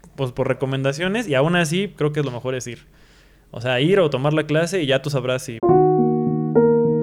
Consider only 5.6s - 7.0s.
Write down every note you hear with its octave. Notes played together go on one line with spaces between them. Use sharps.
F4
D#3 F#4
A#3
D#3
A#3 A#4
D#3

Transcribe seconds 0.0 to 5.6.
pues por recomendaciones. Y aún así, creo que lo mejor es ir. O sea, ir o tomar la clase y ya tú sabrás si...